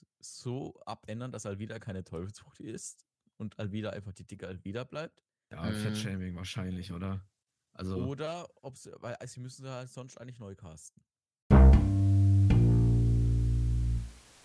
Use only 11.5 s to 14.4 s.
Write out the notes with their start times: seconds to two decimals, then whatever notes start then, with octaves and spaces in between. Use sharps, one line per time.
11.51 C2
11.73 G2
12.50 A#1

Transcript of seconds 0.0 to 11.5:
so abändern, dass Alvida keine Teufelsfrucht ist und Alvida einfach die dicke Alvida bleibt. Ja, mhm. Fettshaming wahrscheinlich, oder? Also, oder ob sie, weil also sie müssen sie halt sonst eigentlich neu casten.